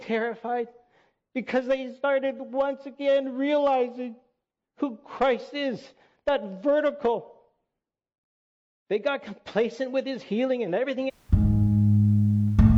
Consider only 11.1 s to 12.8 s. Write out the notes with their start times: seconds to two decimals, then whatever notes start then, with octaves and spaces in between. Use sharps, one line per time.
11.32 G#2
12.59 A2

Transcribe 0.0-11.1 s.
terrified? Because they started once again realizing who Christ is, that vertical. They got complacent with his healing and everything